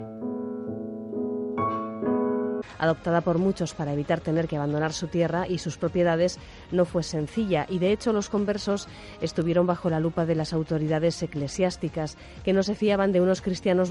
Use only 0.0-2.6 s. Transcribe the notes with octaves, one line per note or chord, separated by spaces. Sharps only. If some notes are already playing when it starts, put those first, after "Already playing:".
Already playing: A2
G#3 B3
A2
G#3 B3
A2 C#6
G#3 B3